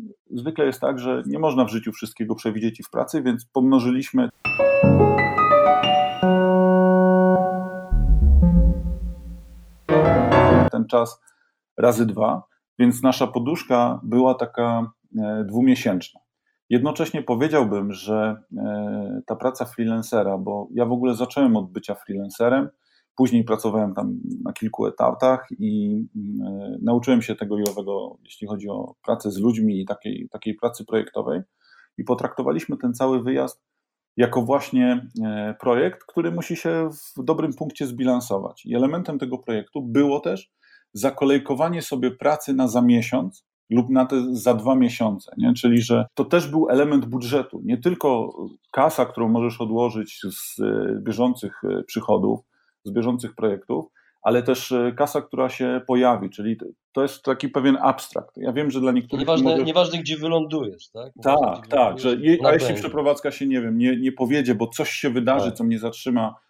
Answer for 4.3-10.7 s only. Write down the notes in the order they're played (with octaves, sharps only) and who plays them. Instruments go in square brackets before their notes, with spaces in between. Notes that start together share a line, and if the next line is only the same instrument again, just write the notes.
[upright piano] E7
C#5
F#1
G#4
B6
D#6
D5
F#5
F7
[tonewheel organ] F#3
[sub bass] D#1
G#1
C#2
F3
A1
[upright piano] D#3 F3 A#4 D5
D#1 G2 E5
B3 F5
C2 F#2 D#4 C#5 A5
B2 D3 E3 G3 C4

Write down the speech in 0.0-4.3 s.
zwykle jest tak, że nie można w życiu wszystkiego przewidzieć i w pracy, więc pomnożyliśmy